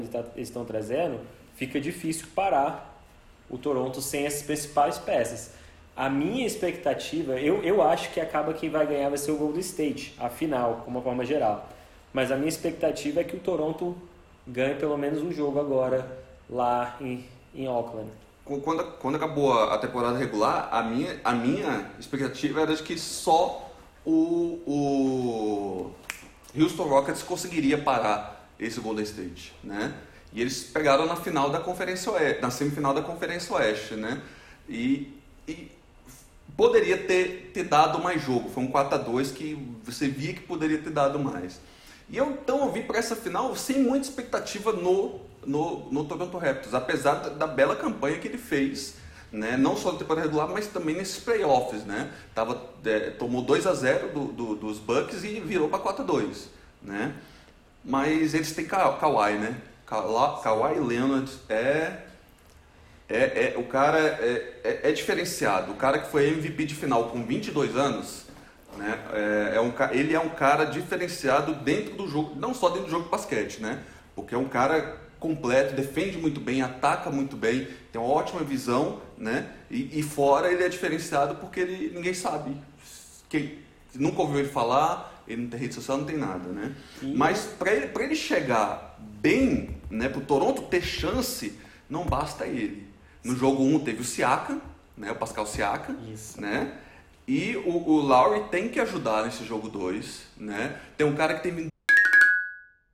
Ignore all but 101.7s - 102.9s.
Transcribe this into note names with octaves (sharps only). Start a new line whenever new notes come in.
G#6
A#6
F#6
G#6
F#6